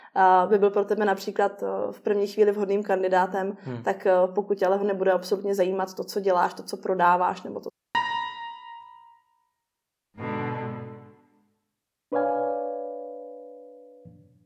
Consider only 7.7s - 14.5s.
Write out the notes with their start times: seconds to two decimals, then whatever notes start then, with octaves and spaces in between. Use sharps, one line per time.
7.95 A#5 B5 A#6
10.15 G#2 B2 D3
12.12 D4 B4 C#5 D5 F5 G#5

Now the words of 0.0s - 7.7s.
uh, by byl pro tebe například uh, v první chvíli vhodným kandidátem, hmm. tak pokud ale ho nebude absolutně zajímat to, co děláš, to, co prodáváš nebo to,